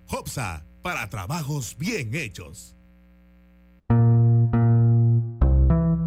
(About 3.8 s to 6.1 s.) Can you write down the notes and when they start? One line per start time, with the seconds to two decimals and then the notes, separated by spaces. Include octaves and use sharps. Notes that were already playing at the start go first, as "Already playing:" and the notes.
3.90 A#2
4.53 A#2
5.41 C2
5.70 E3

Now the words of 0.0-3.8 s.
Hopsa, para trabajos bien hechos.